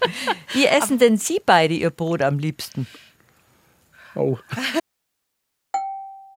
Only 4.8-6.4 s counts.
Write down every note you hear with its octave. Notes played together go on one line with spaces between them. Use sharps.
G5